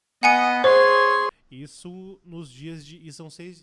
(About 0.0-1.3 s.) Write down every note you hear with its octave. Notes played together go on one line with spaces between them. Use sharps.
B3 D#5 F#5 G#5 C#7
G#4 C5 C#5 C6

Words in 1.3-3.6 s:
Isso nos dias de. E são seis.